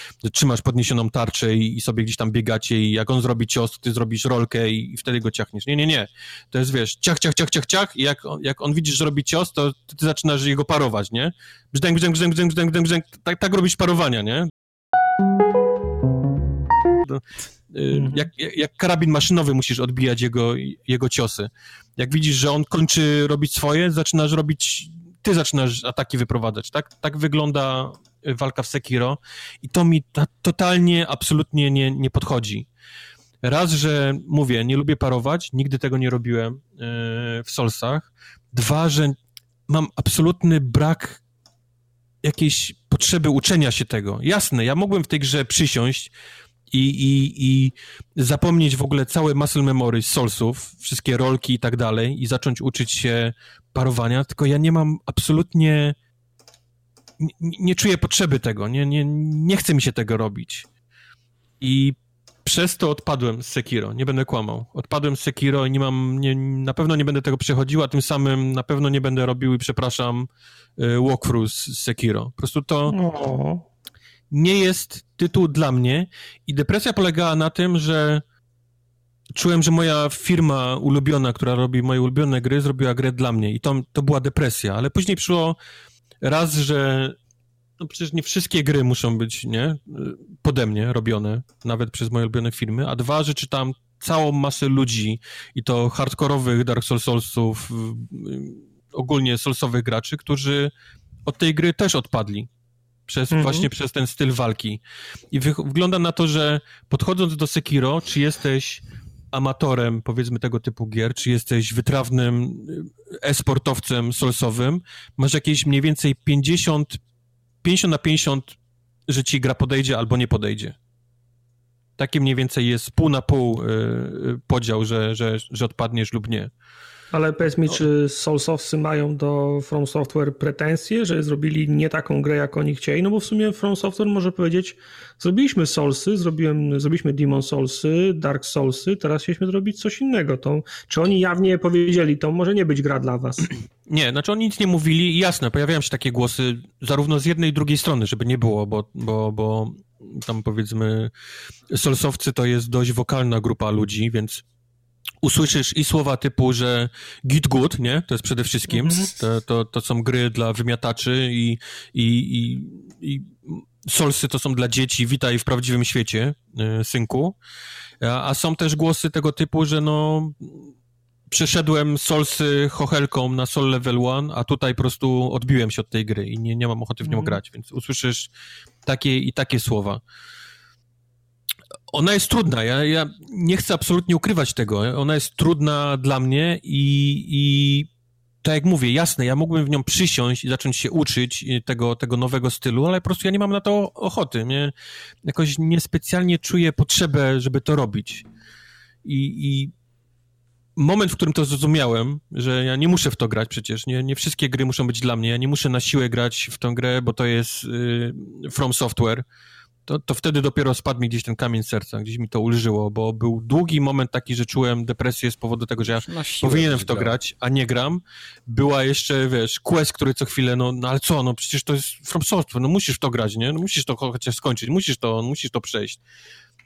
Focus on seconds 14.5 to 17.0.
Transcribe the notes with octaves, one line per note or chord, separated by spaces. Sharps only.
F#5
G3
G#4
B4
D2
C3
C#3
C#2
A#5
F4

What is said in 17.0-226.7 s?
To, mhm. jak, jak karabin maszynowy musisz odbijać jego, jego ciosy. Jak widzisz, że on kończy robić swoje, zaczynasz robić, ty zaczynasz ataki wyprowadzać, tak? Tak wygląda walka w Sekiro i to mi ta, totalnie, absolutnie nie, nie podchodzi. Raz, że mówię, nie lubię parować, nigdy tego nie robiłem yy, w Solsach. Dwa, że mam absolutny brak jakiejś potrzeby uczenia się tego. Jasne, ja mogłem w tej grze przysiąść i, i, i zapomnieć w ogóle całe muscle memory z Soulsów, wszystkie rolki i tak dalej i zacząć uczyć się parowania, tylko ja nie mam absolutnie nie, nie czuję potrzeby tego, nie, nie, nie chce mi się tego robić. I przez to odpadłem z Sekiro, nie będę kłamał. Odpadłem z Sekiro i nie mam, nie, na pewno nie będę tego przechodził, a tym samym na pewno nie będę robił i przepraszam y, walkthrough z Sekiro. Po prostu to nie jest tytuł dla mnie. I depresja polegała na tym, że czułem, że moja firma ulubiona, która robi moje ulubione gry, zrobiła grę dla mnie. I to, to była depresja, ale później przyszło raz, że no przecież nie wszystkie gry muszą być, nie, pode mnie robione, nawet przez moje ulubione firmy, a dwa, że czytam całą masę ludzi. I to hardkorowych Dark Soulsów, ogólnie Soulsowych graczy, którzy od tej gry też odpadli. Przez, mhm. Właśnie przez ten styl walki. I wygląda na to, że podchodząc do Sekiro, czy jesteś amatorem, powiedzmy, tego typu gier, czy jesteś wytrawnym y, e-sportowcem solsowym, masz jakieś mniej więcej 50, 50 na 50, że ci gra podejdzie albo nie podejdzie. Takie mniej więcej jest pół na pół y, y, podział, że, że, że odpadniesz lub nie. Ale powiedz mi, czy Soulsowcy mają do From Software pretensje, że zrobili nie taką grę, jak oni chcieli? No bo w sumie From Software może powiedzieć, zrobiliśmy Soulsy, zrobiłem, zrobiliśmy Demon Soulsy, Dark Soulsy, teraz chcieliśmy zrobić coś innego. To, czy oni jawnie powiedzieli, to może nie być gra dla was? Nie, znaczy oni nic nie mówili i jasne, pojawiają się takie głosy zarówno z jednej i drugiej strony, żeby nie było, bo, bo, bo tam powiedzmy Soulsowcy to jest dość wokalna grupa ludzi, więc usłyszysz i słowa typu, że git good, nie? To jest przede wszystkim. -hmm. to, to, to są gry dla wymiataczy i, i, i, i solsy to są dla dzieci, witaj w prawdziwym świecie, y, synku. A, a, są też głosy tego typu, że no przeszedłem solsy chochelką na sol level 1, a tutaj po prostu odbiłem się od tej gry i nie, nie mam ochoty w nią -hmm. grać, więc usłyszysz takie i takie słowa ona jest trudna. Ja, ja nie chcę absolutnie ukrywać tego. Ona jest trudna dla mnie i, i tak jak mówię, jasne, ja mógłbym w nią przysiąść i zacząć się uczyć tego, tego nowego stylu, ale po prostu ja nie mam na to ochoty. Mnie jakoś niespecjalnie czuję potrzebę, żeby to robić. I, i moment, w którym to zrozumiałem, że ja nie muszę w to grać przecież, nie, nie wszystkie gry muszą być dla mnie, ja nie muszę na siłę grać w tę grę, bo to jest y, From Software, to, to wtedy dopiero spadł mi gdzieś ten kamień serca, gdzieś mi to ulżyło, bo był długi moment taki, że czułem depresję z powodu tego, że ja powinienem w to grał. grać, a nie gram. Była jeszcze, wiesz, quest, który co chwilę, no, no ale co, no przecież to jest From Software, no musisz w to grać, nie? No musisz to chociaż skończyć, musisz to, musisz to przejść.